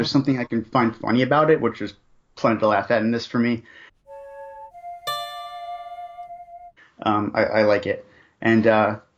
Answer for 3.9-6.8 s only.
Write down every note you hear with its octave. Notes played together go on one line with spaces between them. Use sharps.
C#5 A5
F5
D5